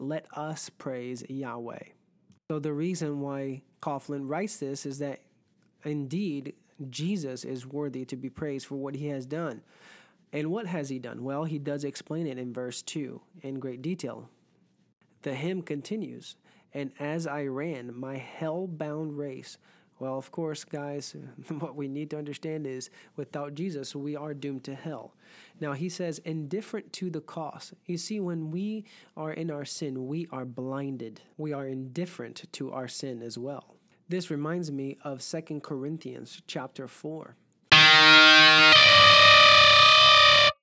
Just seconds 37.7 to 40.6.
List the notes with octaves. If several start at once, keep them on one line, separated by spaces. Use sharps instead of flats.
D#3
D5 D#5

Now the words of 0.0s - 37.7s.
Let us praise Yahweh. So the reason why Kauflin writes this is that indeed Jesus is worthy to be praised for what he has done. And what has he done? Well, he does explain it in verse 2 in great detail. The hymn continues, and as I ran my hell bound race, well, of course, guys, what we need to understand is without Jesus, we are doomed to hell. Now, he says, indifferent to the cost. You see, when we are in our sin, we are blinded. We are indifferent to our sin as well. This reminds me of Second Corinthians chapter 4